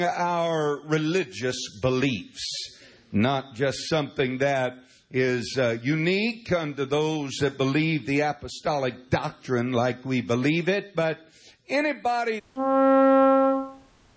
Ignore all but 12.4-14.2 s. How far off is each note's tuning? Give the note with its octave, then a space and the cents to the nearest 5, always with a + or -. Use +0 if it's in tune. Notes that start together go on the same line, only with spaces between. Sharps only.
C4 +45